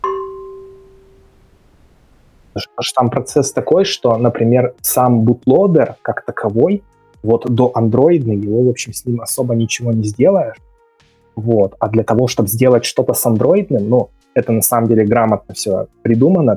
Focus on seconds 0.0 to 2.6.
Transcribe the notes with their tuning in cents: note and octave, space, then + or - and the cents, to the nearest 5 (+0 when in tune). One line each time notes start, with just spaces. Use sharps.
G4 -25 C6 +0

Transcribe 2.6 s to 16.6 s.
Там процесс такой, что, например, сам бутлодер как таковой, вот до андроидный, его, в общем, с ним особо ничего не сделаешь. Вот. А для того, чтобы сделать что-то с андроидным, ну, это на самом деле грамотно все придумано.